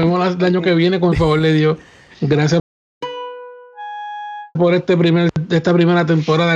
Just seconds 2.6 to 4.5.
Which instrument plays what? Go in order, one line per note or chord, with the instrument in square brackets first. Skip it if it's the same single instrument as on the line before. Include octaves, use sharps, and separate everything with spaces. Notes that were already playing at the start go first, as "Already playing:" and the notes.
[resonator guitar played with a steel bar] B4
[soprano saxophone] G#5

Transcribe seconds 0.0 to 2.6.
vemos el año que viene con el favor de Dios. Gracias